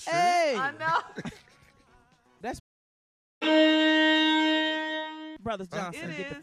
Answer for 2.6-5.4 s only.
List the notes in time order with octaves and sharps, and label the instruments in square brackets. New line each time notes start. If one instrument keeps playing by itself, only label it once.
[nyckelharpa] D#4 D#5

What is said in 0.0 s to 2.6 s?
shit. Hey, I know. That's